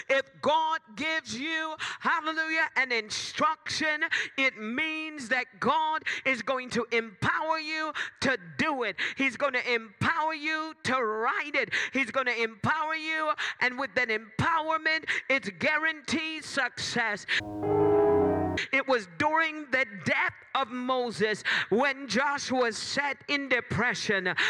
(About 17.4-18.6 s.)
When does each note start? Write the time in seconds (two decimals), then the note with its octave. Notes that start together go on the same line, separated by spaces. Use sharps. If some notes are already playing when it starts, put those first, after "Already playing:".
Already playing: G#2
17.63 D#3 G#4
17.70 A4
17.79 E4 G#4
17.91 E4 G#4
18.07 F#2
18.21 D#4 F#4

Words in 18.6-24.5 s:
It was during the death of Moses when Joshua sat in depression,